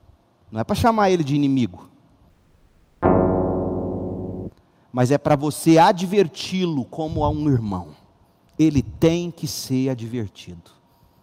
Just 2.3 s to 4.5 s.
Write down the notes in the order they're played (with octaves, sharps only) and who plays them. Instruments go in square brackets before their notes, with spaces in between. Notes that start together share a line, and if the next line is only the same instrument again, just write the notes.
[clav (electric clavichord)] G#1 F#2 A2 F3